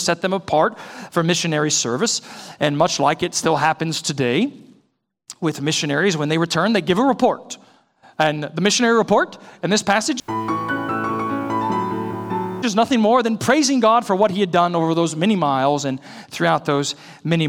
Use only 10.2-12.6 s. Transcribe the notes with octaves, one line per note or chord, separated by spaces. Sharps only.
A2 B5
E3 C#6
C#4 F#6
A2 E6
A2 C#6
C#6
C#4
A2 B5
A5
F#3 B5
A2
A2
F#3 A5